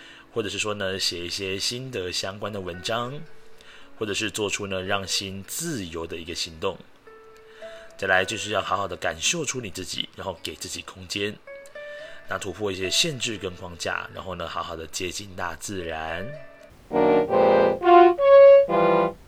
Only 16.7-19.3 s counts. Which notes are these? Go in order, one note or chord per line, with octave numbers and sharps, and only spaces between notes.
F#2 D#3 A#3 D4 F#4 A#4
F2 A#2 G#3 G4 B4 C5
F4 F#4
C#5
E3 F3 G3 F4 B4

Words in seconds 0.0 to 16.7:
或者是说呢，写一些心得相关的文章，或者是做出呢让心自由的一个行动。再来就是要好好的感受出你自己，然后给自己空间，那突破一些限制跟框架，然后呢好好的接近大自然。